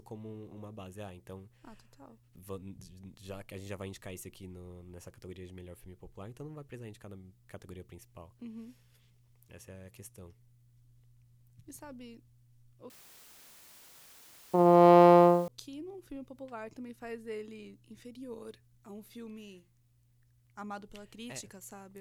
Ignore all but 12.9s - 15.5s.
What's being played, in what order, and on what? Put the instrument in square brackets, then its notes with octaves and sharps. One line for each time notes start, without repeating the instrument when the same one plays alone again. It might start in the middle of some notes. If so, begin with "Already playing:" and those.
[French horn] F3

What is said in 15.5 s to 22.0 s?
que num filme popular também faz ele inferior a um filme amado pela crítica, sabe?